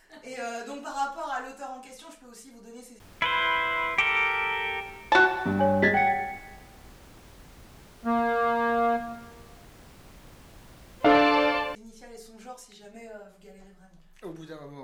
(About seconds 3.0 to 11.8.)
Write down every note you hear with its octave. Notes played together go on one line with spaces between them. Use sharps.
E4 B4 C5
G4 A4 A#4
F#4 A5
G2
C#5 G#5
G#3 G#6 A6 B6
F#5 G5 C#7
A#3
D4 A4 C5 D5 F5 A5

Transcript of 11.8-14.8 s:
initiales et son genre si jamais euh, vous galérez vraiment. Au bout d'un moment.